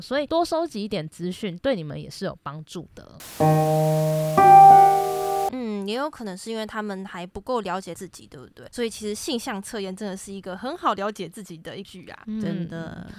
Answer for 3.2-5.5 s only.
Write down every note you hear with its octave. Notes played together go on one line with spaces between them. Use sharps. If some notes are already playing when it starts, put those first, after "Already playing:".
D#3
G4
F#5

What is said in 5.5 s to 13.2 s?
嗯，也有可能是因为他们还不够了解自己，对不对？所以其实性向测验真的是一个很好了解自己的一句啊，嗯、真的。